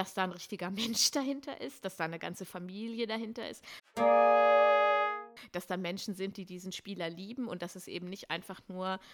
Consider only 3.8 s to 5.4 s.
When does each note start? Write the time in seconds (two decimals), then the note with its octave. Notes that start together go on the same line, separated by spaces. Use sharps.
3.97 A#3 G#4 D5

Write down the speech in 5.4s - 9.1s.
dass da Menschen sind, die diesen Spieler lieben und dass es eben nicht einfach nur